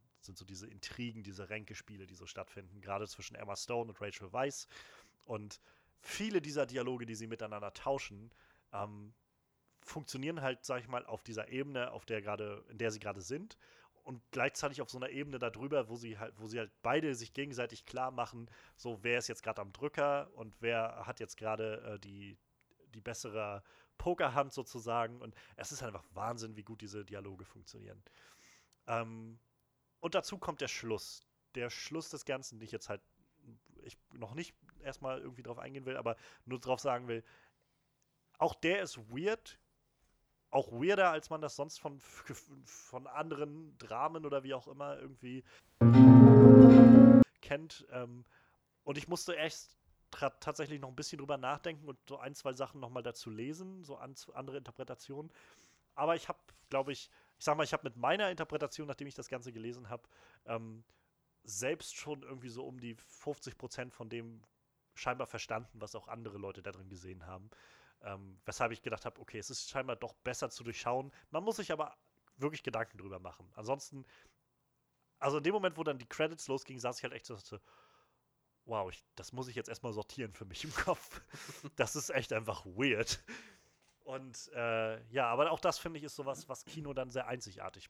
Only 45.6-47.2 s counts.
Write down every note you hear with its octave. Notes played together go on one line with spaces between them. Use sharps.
A#2
C3
A#2
G#3
A#3
G#3
C4
A#3
C4
A#3
C4
A#3
C4
C#4